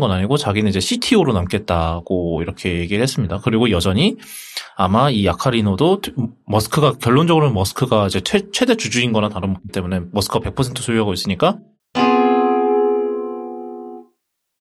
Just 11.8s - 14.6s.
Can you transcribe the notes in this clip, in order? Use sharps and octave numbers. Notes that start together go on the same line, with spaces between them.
B3 C4 F4 G#4